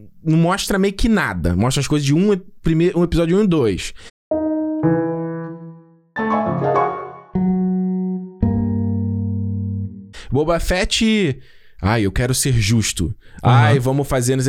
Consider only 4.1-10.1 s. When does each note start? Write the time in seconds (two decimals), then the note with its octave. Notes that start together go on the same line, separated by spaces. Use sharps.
4.31 D#4
4.83 E3
6.16 A3 A5 A6
6.30 E5 G#5 C#6
6.46 F2 C#3
6.61 G#4 A#4 D#5 F5 F#5 A5
6.74 F#4 G#4 C#5 F5 G#5 C#6
7.35 F#3
8.42 G2 A#3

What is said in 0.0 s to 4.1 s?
não mostra meio que nada. Mostra as coisas de um, primeiro, um episódio 1 um e 2.